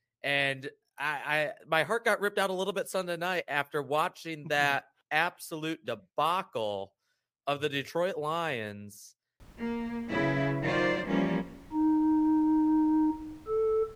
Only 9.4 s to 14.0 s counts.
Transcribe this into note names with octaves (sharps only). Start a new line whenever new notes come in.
A#3
C#3 F#3 E4 B4
D#3 F#3 F4 C5 D5
E3 F3 G3 A#3 C#4
D#4
A4